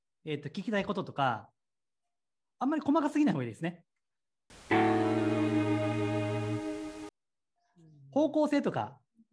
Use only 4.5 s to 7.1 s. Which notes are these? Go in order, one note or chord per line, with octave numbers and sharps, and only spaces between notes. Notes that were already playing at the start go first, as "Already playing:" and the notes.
A2 D#4 E4 F#4 G#4 A4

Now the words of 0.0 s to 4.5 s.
えっ、と、聞きたいこととか、あんまり細かすぎない方がいいですね。